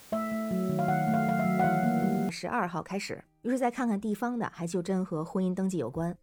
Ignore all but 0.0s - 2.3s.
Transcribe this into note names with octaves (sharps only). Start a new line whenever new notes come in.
A3 E5
A3
F#3
D#3
F5
D#3 F#5
A3
F5
F#3 F5
E5
F#3
F#5
E3 F5
A#3
G3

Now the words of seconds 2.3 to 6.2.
十二号开始，于是再看看地方的，还就真和婚姻登记有关。